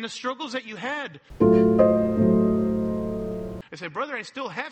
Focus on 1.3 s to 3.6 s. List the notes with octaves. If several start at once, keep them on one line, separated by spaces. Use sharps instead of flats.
A2 F#3 F4 A4
C5 D#5
A2 F#3